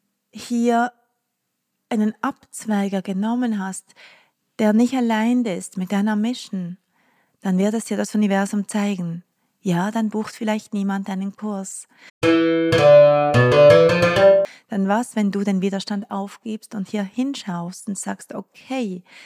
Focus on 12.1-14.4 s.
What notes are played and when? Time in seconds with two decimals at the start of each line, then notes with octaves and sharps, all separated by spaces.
12.23 E3
12.72 E3
12.78 D3
13.34 B2
13.52 D3
13.70 E3
13.89 F3
14.02 F3
14.16 G3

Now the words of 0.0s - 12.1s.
hier einen Abzweiger genommen hast, der nicht allein ist mit deiner Mission, dann wird es dir das Universum zeigen. Ja, dann bucht vielleicht niemand deinen Kurs.